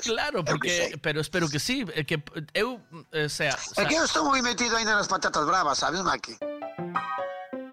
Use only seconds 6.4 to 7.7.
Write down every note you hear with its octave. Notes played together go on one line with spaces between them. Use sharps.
D4 D5
E5 G5
F3
G5 B5 C#6 D#6 G6 A#6
C#5 F#5
C4